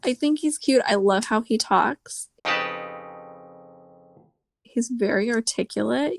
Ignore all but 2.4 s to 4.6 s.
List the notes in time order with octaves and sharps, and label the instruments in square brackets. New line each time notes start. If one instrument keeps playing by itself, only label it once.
[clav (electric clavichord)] F2 C#3 D#4 G4 B4 A5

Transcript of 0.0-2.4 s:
I think he's cute. I love how he talks.